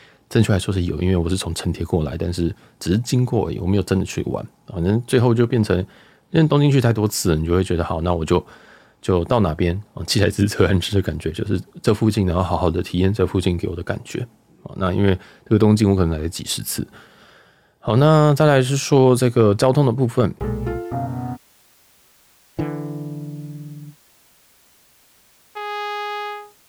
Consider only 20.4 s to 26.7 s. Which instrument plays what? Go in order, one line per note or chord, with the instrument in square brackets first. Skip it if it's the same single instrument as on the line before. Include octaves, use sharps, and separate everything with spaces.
[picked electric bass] B1 A#2 [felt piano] G#3 A4
[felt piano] F4 A4
[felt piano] F#1 [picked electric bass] B2 [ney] F5
[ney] B3
[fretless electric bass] D3 E3
[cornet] G#4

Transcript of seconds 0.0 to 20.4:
正确来说是有，因为我是从成田过来，但是只是经过而已，我没有真的去玩。反正最后就变成，因为东京去太多次了，你就会觉得好，那我就就到哪边啊，骑台自车安置的感觉，就是这附近，然后好好的体验这附近给我的感觉。啊，那因为这个东京我可能来了几十次。好，那再来是说这个交通的部分。